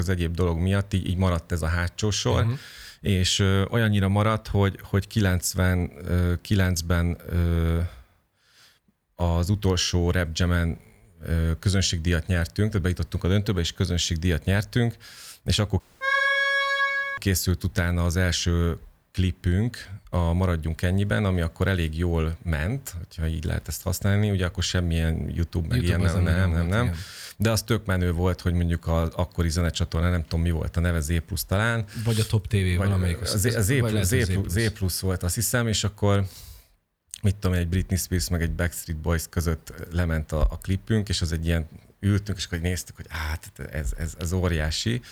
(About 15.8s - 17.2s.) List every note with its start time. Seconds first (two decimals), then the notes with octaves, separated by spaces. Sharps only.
16.03 C#5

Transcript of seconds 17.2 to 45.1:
készült utána az első klipünk, a Maradjunk ennyiben, ami akkor elég jól ment, hogyha így lehet ezt használni, ugye akkor semmilyen YouTube meg YouTube ilyen nem, nem, nem, nem. De az tök menő volt, hogy mondjuk az akkori zenecsatorna, nem tudom mi volt a neve, Z plusz talán. Vagy a Top TV vagy valamelyik. Az, az, az, Z, plusz, Z, plusz, Z plusz volt, azt hiszem, és akkor mit tudom, egy Britney Spears meg egy Backstreet Boys között lement a, a klipünk, és az egy ilyen ültünk, és akkor néztük, hogy hát ez, ez, ez óriási.